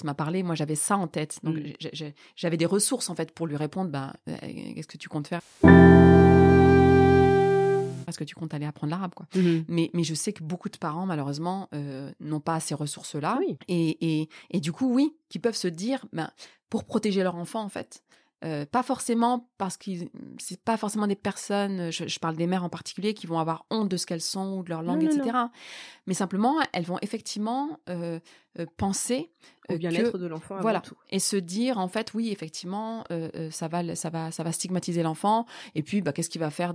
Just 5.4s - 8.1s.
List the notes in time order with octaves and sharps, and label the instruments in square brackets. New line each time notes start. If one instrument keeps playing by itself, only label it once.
[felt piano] F1 A6 [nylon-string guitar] C3 F3 E4 [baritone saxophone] G4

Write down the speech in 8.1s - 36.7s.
Est-ce que tu comptes aller apprendre l'arabe quoi? Mhm. mais mais je sais que beaucoup de parents malheureusement euh, n'ont pas ces ressources là Oui. et, et, et du coup, oui, qui peuvent se dire, ben, pour protéger leur enfant, en fait. Euh, pas forcément parce que c'est pas forcément des personnes, je, je parle des mères en particulier, qui vont avoir honte de ce qu'elles sont ou de leur langue, non, etc. Mais simplement, elles vont effectivement euh, euh, penser Au bien-être de l'enfant avant voilà tout. et se dire en fait oui effectivement ça va ça va ça va stigmatiser l'enfant et puis bah qu'est-ce qu'il va faire